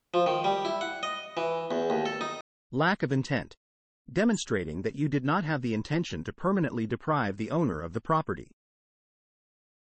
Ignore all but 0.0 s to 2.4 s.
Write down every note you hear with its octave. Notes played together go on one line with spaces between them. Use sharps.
F3
D#3
G3
E4
F#5
D#5
E3
E2
D#2
A4
D#4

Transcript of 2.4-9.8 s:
Lack of intent, demonstrating that you did not have the intention to permanently deprive the owner of the property.